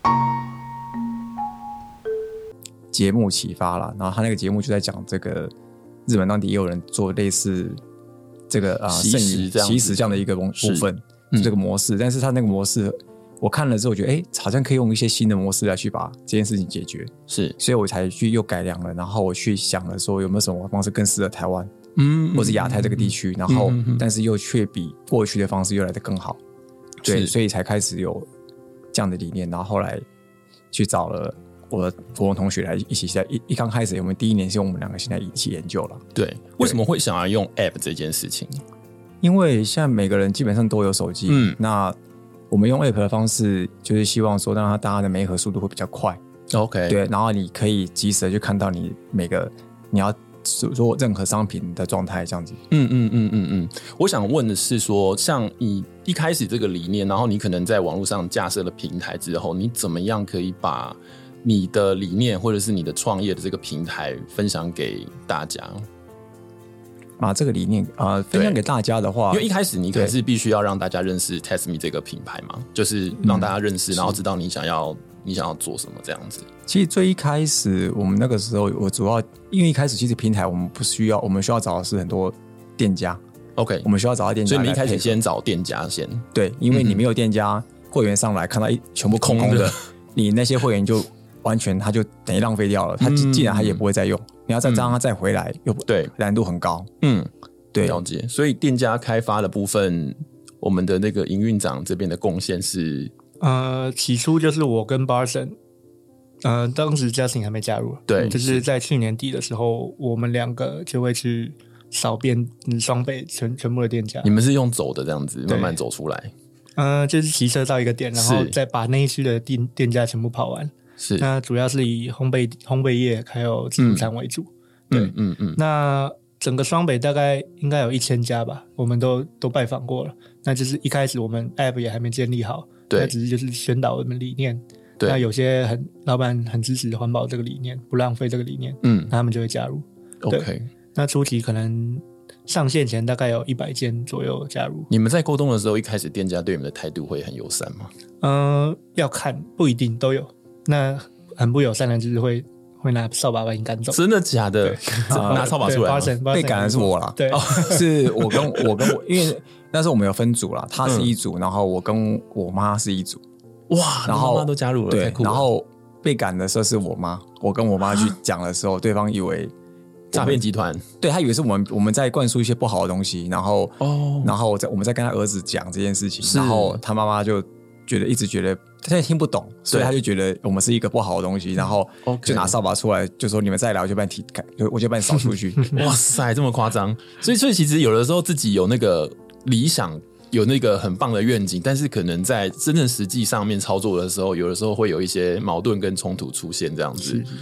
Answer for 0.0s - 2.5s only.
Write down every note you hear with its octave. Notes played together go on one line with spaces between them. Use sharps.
C3 A#3 A#5 C#6
A#3
F#5 G#5
A4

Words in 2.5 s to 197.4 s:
节目启发了，然后他那个节目就在讲这个日本当地也有人做类似这个啊，惜食这样惜食这样的一个部分，嗯、这个模式。但是他那个模式，我看了之后觉得，诶，好像可以用一些新的模式来去把这件事情解决。是，所以我才去又改良了，然后我去想了说，有没有什么方式更适合台湾。嗯，或是亚太这个地区，然后但是又却比过去的方式又来得更好，对，所以才开始有这样的理念。然后后来去找了我的国文同学来一起在一一刚开始，我们第一年是用我们两个现在一起研究了。对，为什么会想要用 App 这件事情？因为现在每个人基本上都有手机，嗯，那 我们用 App 的方式，就是希望说让它大家的媒合速度会比较快。OK，对，然后你可以及时的去看到你每个 你要。做任何商品的状态这样子，嗯嗯嗯嗯嗯。我想问的是说，像你一开始这个理念，然后你可能在网络上架设了平台之后，你怎么样可以把你的理念或者是你的创业的这个平台分享给大家？把这个理念啊、呃、分享给大家的话，因为一开始你可能是必须要让大家认识 Tasteme 这个品牌嘛，就是让大家认识，嗯、然后知道你想要你想要做什么这样子。其实最一开始我们那个时候，我主要因为一开始其实平台我们不需要，我们需要找的是很多店家。OK，我们需要找到店家，所以我们一开始先找店家先。对，因为你没有店家，嗯、会员上来看到一全部空空的，你那些会员就完全他就等于浪费掉了，他既然他也不会再用。你要再让他再回来，又不对，难度很高。嗯，对，了解。所以店家开发的部分，我们的那个营运长这边的贡献是，呃，起初就是我跟 Barson，呃，当时 Justin 还没加入，对，就是在去年底的时候，我们两个就会去 扫遍双倍全全部的店家。你们是用走的这样子，慢慢走出来？呃，就是骑车到一个店，然后再把那一区的店店家全部跑完。是，那主要是以烘焙烘焙业还有自助餐为主，嗯、对，嗯嗯。那整个双北大概应该有一千家吧，我们都都拜访过了。那就是一开始我们 App 也还没建立好，对，只是就是宣导我们理念。对，那有些很老板很支持环保这个理念，不浪费这个理念，嗯，那他们就会加入。OK，那初期可能上线前大概有一百间左右加入。你们在沟通的时候，一开始店家对你们的态度会很友善吗？嗯、呃，要看，不一定都有。那很不友善的，就是会会拿扫把把你赶走。真的假的？拿扫把出来，被赶的是我啦。对，是我跟我跟我，因为那时候我们有分组啦，他是一组，然后我跟我妈是一组。哇，然后妈妈都加入了。对，然后被赶的时候是我妈，我跟我妈去讲的时候，对方以为诈骗集团，对他以为是我们我们在灌输一些不好的东西，然后哦，然后在我们在跟他儿子讲这件事情，然后他妈妈就。觉得一直觉得他现在听不懂，所以他就觉得我们是一个不好的东西，然后就拿扫把出来，就说你们再来我就把你踢开，就我就把你扫出去。哇塞，这么夸张！所以所以其实有的时候自己有那个理想，有那个很棒的愿景，但是可能在真正实际上面操作的时候，有的时候会有一些矛盾跟冲突出现，这样子是。